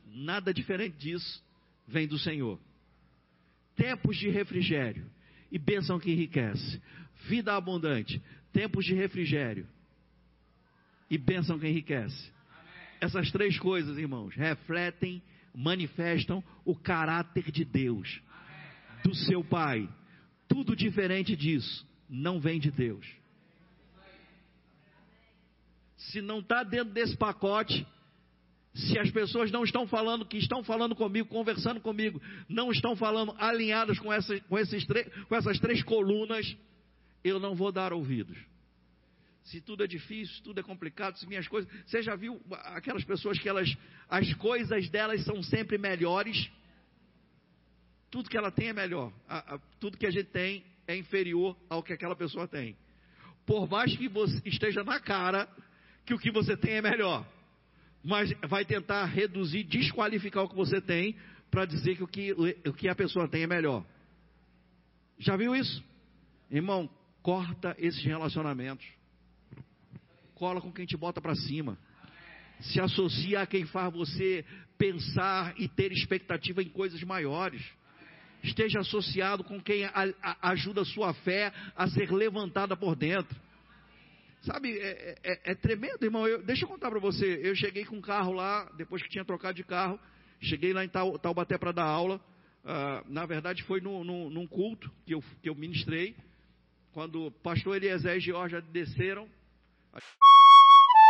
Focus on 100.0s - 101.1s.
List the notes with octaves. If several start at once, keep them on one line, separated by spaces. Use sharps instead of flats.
C#6
B5
A5